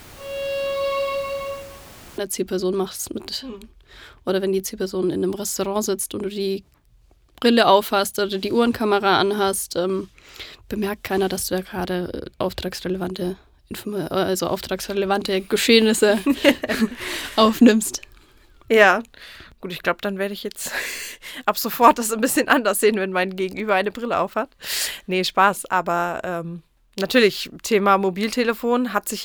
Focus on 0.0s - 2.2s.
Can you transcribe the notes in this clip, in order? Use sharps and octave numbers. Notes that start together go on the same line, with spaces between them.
C#5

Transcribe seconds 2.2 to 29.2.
der Zielperson machst. Mit, mhm. Oder wenn die Zielperson in einem Restaurant sitzt und du die Brille aufhast oder die Uhrenkamera anhast, ähm, bemerkt keiner, dass du da gerade äh, auftragsrelevante, also auftragsrelevante Geschehnisse aufnimmst. Ja, gut, ich glaube, dann werde ich jetzt ab sofort das ein bisschen anders sehen, wenn mein Gegenüber eine Brille aufhat. Nee, Spaß, aber ähm, natürlich, Thema Mobiltelefon hat sich